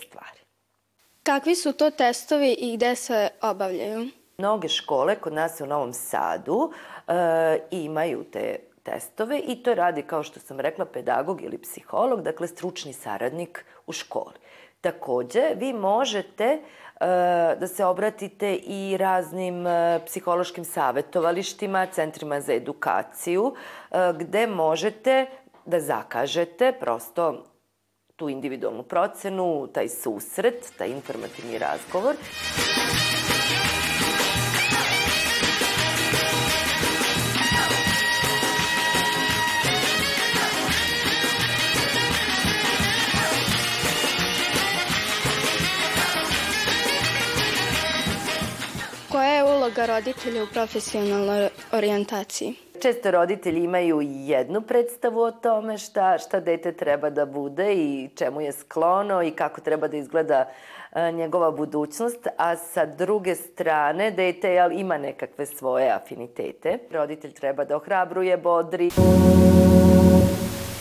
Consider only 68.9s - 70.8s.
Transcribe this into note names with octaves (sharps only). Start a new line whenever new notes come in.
F2 A2 F#3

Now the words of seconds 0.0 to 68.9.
stvari. Kakvi su to testovi i gde se obavljaju? Mnoge škole kod nas u Novom Sadu e, imaju te testove i to radi, kao što sam rekla, pedagog ili psiholog, dakle stručni saradnik u školi. Takođe, vi možete e, da se obratite i raznim e, psihološkim savetovalištima, centrima za edukaciju, e, gde možete da zakažete prosto tu individualnu procenu, taj susret, taj informativni razgovor. Koja je uloga roditelja u profesionalnoj orijentaciji? Često roditelji imaju jednu predstavu o tome šta, šta dete treba da bude i čemu je sklono i kako treba da izgleda a, njegova budućnost, a sa druge strane dete jel, ima nekakve svoje afinitete. Roditelj treba da ohrabruje, bodri,